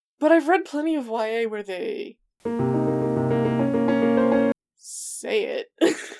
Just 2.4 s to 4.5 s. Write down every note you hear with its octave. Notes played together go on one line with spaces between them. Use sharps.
A#3
C3
D#4
A#3
A#3
C3
A#3
A#3
C#4
A#3
C#4
A#3
C5
C#4